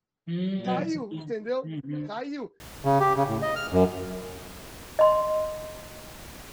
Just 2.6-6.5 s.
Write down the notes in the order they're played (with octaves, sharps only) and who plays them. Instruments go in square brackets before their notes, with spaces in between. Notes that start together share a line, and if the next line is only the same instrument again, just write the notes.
[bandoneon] C#3
G4
C#3
A2
D#5
F6
F#2
[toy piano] D#5 C6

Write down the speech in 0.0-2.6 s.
Hum, Caiu, é, entendeu? Uhum. Caiu.